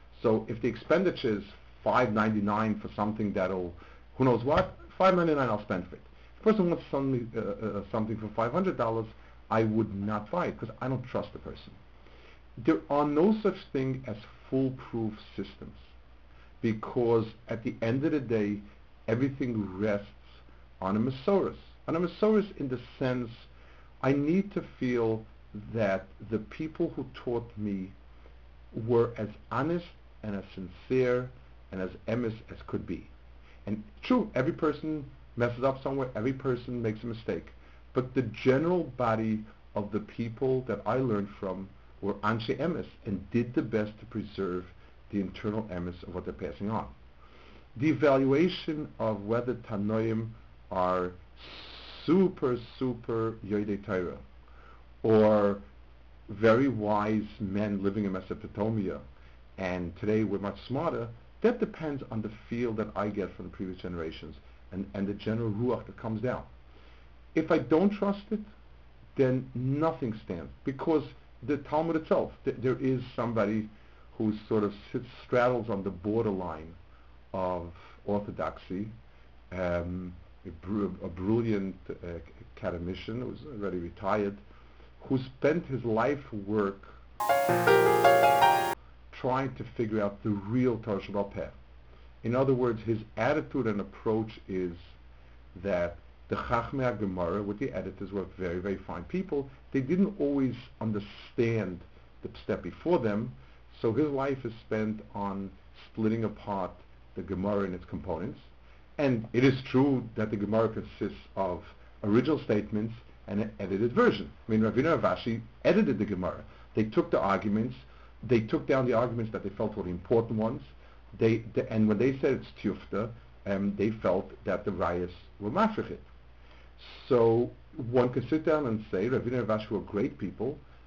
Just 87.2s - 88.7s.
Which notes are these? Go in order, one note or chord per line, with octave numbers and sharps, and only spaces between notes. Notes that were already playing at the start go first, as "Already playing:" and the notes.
Already playing: G#5 A#5 C6
C#5 F5
A#2 F3
G4 A#4
G#4
C#5 F5
F5 G#5
G5 A#5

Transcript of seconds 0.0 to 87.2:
So if the expenditure is five ninety nine for something that'll who knows what five ninety nine I'll spend for it. If the person wants something uh, uh, something for five hundred dollars, I would not buy it because I don't trust the person. There are no such thing as foolproof systems because at the end of the day, everything rests on a Masoris. On a Masoris in the sense, I need to feel that the people who taught me were as honest and as sincere and as emis as could be. And true, every person messes up somewhere, every person makes a mistake. But the general body of the people that I learned from were Anshe Emes and did the best to preserve the internal emes of what they're passing on. The evaluation of whether Tanoim are super, super Yodei Torah or very wise men living in Mesopotamia and today we're much smarter, that depends on the feel that I get from the previous generations and, and the general ruach that comes down. If I don't trust it, then nothing stands because the Talmud itself, th- there is somebody who sort of sits, straddles on the borderline of orthodoxy, um, a, br- a, brilliant uh, academician who's already retired, who spent his life work